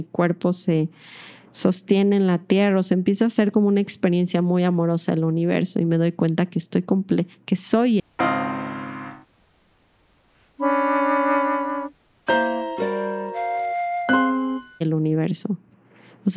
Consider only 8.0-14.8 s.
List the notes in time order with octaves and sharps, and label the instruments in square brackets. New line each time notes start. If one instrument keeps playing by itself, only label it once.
[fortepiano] G#1 C#2 C4 D#5 F5
[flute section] C#4 D4 B5
[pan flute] A#3 [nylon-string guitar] E4 [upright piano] C5 A#5 G6
[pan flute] G3 [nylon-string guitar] F#4 A#4 D5
[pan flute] F5
[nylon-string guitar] C4 G#4 [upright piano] C6 F#6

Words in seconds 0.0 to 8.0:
cuerpo se, sostiene en la tierra, o se empieza a hacer como una experiencia muy amorosa del universo y me doy cuenta que estoy que soy